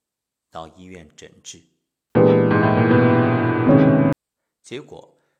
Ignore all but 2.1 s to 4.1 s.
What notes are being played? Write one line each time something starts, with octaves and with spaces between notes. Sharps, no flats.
A#2 E3 G#3 B3 D4 G4
G#2
A2
A#2
B2
C3 D#3 G#3 C#4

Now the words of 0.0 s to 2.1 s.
到医院诊治，